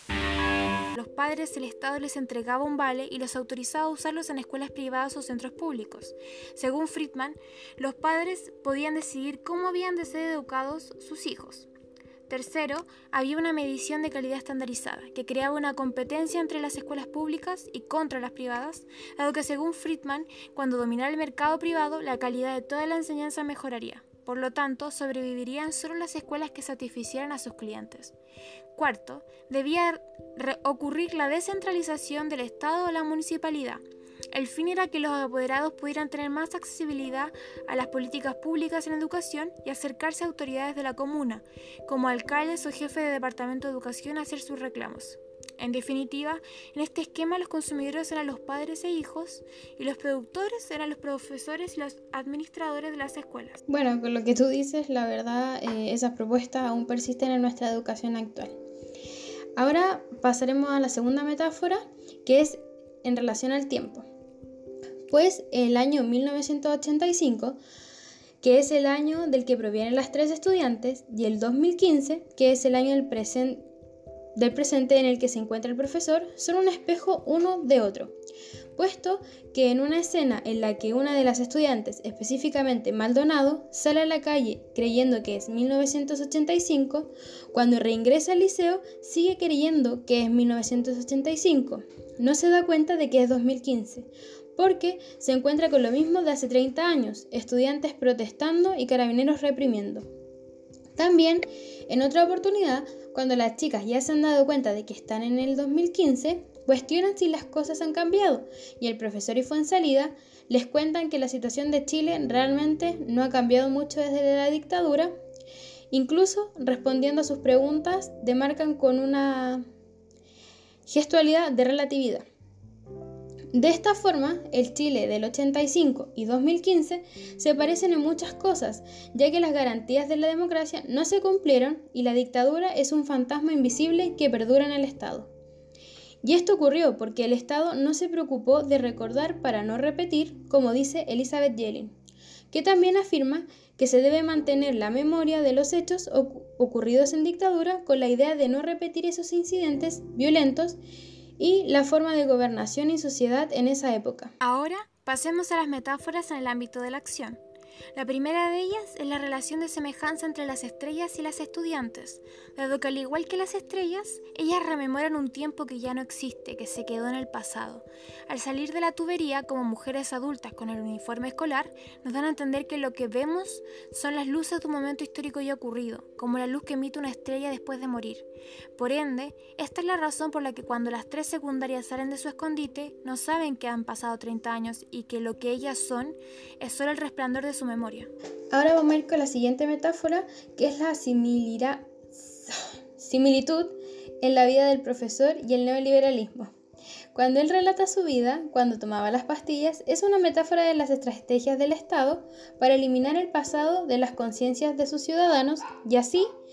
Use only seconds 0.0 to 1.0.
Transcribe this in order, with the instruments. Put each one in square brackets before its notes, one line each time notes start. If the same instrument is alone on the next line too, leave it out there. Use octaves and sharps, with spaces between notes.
[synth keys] D2 [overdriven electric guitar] G2
[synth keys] B5 C#6 G#6